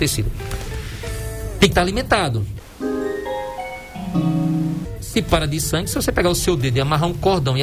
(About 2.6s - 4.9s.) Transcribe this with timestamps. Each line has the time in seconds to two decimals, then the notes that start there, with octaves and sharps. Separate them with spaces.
2.80 C4 D#4 G4 G#4
3.01 A#6
3.25 C5 G#5 A#5
3.58 F#5 C#7
3.94 G#1 F3 F#3
4.14 C#3 E3 F#3 C#4 D#4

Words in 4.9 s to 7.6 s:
Se para de sangue, se você pegar o seu dedo e amarrar um cordão e